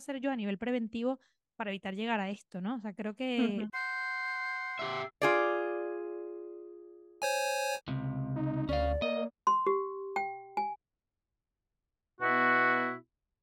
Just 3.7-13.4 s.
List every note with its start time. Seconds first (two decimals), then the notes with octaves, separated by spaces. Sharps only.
3.74 F#5 C6 G6 C7
4.79 G4 E5
5.22 F4 G#4 D5
7.22 C5 C#5 G#5
7.88 C#2 C3
8.36 D#4
8.69 D2 C#4 D5 F5
9.02 A#3 D#5
9.47 C6
9.67 G4
10.16 G5
10.57 G#5
12.21 B2 B3 E4 F#4